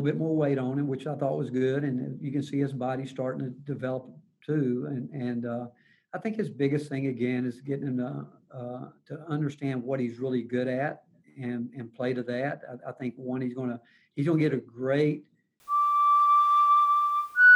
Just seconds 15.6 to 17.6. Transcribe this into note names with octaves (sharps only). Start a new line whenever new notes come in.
D6
F#6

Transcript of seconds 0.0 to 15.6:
bit more weight on him, which I thought was good, and you can see his body starting to develop too. And and uh, I think his biggest thing again is getting him to uh, to understand what he's really good at and and play to that. I, I think one he's to he's to get a great